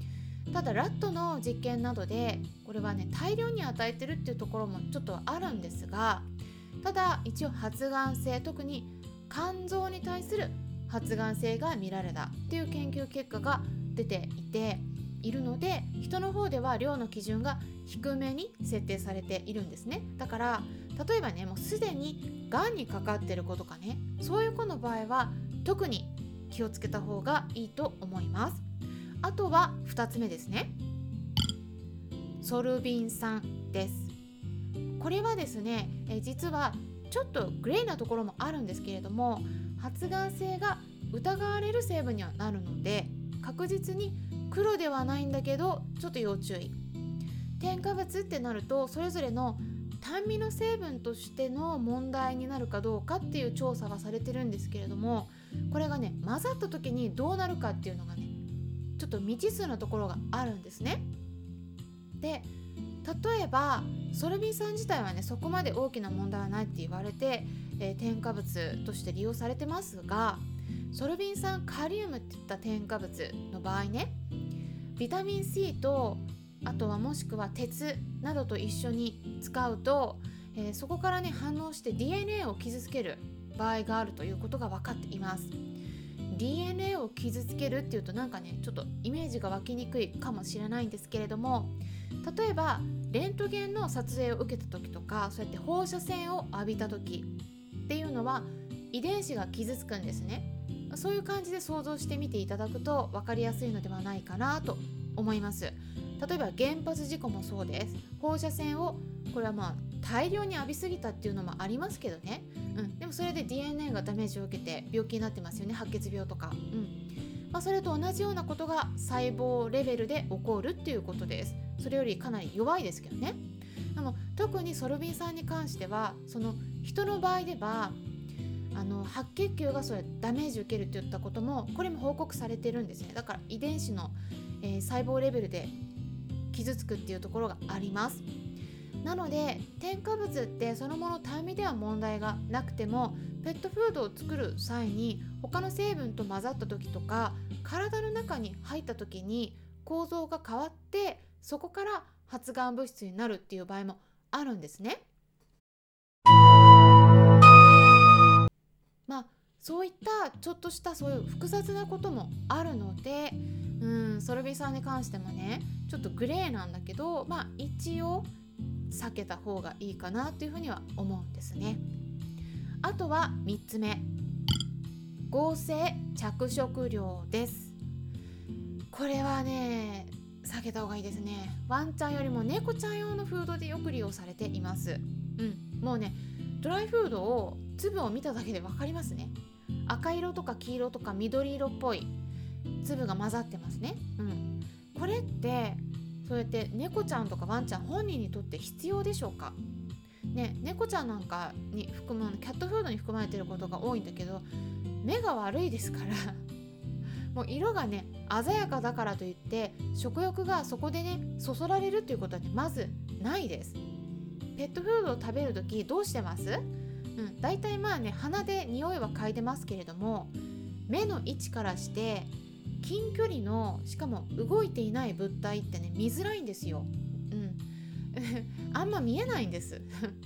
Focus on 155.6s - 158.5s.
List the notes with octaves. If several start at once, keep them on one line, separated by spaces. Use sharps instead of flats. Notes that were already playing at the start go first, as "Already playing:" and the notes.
A2 E3 B5
D#6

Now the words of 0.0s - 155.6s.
ただラットの実験などでこれはね大量に与えてるっていうところもちょっとあるんですがただ一応発がん性特に肝臓に対する発がん性が見られたっていう研究結果が出ていているので人の方では量の基準が低めに設定されているんですね。だから例えばねもうすでにがんにかかってる子とかねそういう子の場合は特に気をつけた方がいいと思います。あとは2つ目ですね。ソルビン酸です。これはですねえ実はちょっとグレーなところもあるんですけれども発がん性が疑われる成分にはなるので確実に黒ではないんだけどちょっと要注意。添加物ってなるとそれぞれの酸味の成分としての問題になるかどうかっていう調査がされてるんですけれどもこれがね混ざった時にどうなるかっていうのがねちょっと未知数なところがあるんですね。で例えばソルビン酸自体はねそこまで大きな問題はないって言われて、えー、添加物として利用されてますがソルビン酸カリウムっていった添加物の場合ね ビタミン C と あとはもしくは鉄などと一緒に使うと、えー、そこからね反応して DNA を傷つける 場合があるということが分かっています。DNA を傷つけるっていうとなんかねちょっとイメージが湧きにくいかもしれないんですけれども 例えばレントゲンの撮影を受けた時とかそうやって放射線を浴びた時っていうのは遺伝子が傷つくんですね。そういう感じで想像してみていただくと分かりやすいのではないかなと思います。例えば原発事故もそうです。放射線をこれはまあ大量に浴びすぎたっていうのもありますけどね、うん、でもそれで DNA がダメージを受けて病気になってますよね。白血病とか、うん。まあ、それと同じようなことが細胞レベルで起こるっていうことです。それよりかなり弱いですけどね。でも特にソルビン酸に関してはその人の場合ではあの白血球がそれダメージ受けるって言ったこともこれも報告されてるんですね。だから遺伝子の、えー、細胞レベルで傷つくっていうところがありますなので添加物ってそのもの単味では問題がなくてもペットフードを作る際に他の成分と混ざった時とか体の中に入った時に構造が変わってそこから発がん物質になるっていう場合もあるんですね。